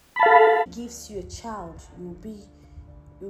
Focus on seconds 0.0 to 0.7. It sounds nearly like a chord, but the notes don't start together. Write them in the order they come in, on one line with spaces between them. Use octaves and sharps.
B5 A5 F5 A4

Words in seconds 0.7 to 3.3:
gives you a child, you'll be you'll